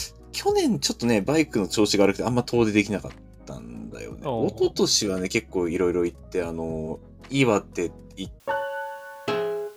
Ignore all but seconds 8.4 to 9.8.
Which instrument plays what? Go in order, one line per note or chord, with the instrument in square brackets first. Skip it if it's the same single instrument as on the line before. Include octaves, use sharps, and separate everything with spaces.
[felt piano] C#5 A5 F#6
[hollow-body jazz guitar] G#4 C5 E5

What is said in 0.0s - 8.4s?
去年ちょっとね、バイクの調子が悪くてあんま遠出できなかったんだよね。おう一昨年はね、結構いろいろ行って、あの、岩手い